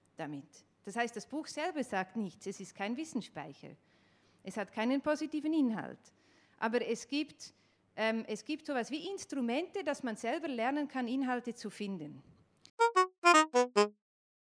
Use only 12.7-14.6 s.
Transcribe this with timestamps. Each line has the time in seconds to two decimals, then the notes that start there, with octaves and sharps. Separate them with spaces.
12.80 A#4
12.96 F#4
13.25 F4
13.34 D#4
13.55 B3
13.77 G#3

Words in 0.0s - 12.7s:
damit. Das heißt, das Buch selber sagt nichts, es ist kein Wissensspeicher. Es hat keinen positiven Inhalt. Aber es gibt, ähm, es gibt so etwas wie Instrumente, dass man selber lernen kann, Inhalte zu finden.